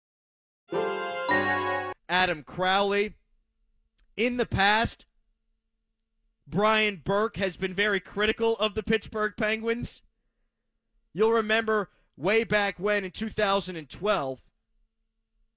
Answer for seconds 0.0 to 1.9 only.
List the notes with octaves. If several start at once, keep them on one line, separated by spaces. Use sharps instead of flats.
F3 G3 G#4 A4 C5 F5
G2 C4 D4 F#4 C#5 G#5 B5 A#6